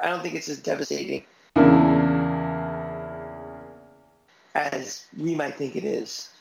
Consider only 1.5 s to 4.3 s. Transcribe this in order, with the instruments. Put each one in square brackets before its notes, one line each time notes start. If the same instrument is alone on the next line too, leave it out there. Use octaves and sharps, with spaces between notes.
[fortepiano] E2 C#3 A#3 D4 E4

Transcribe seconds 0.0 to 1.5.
I don't think it's as devastating